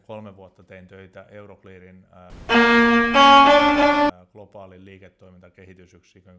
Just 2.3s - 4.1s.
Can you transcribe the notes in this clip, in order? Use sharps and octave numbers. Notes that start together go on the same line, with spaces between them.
A#3
C#4
D4
D4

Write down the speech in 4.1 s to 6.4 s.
globaalin liiketoimintakehitysyksikön